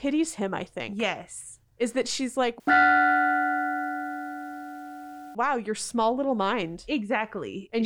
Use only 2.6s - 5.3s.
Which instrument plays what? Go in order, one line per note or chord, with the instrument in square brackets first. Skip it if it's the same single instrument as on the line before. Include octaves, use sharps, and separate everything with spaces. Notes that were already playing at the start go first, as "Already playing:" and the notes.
[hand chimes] D4 F#5 F6 F#6 A6 B6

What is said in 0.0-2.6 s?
pities him. I think Yes. is that she's like,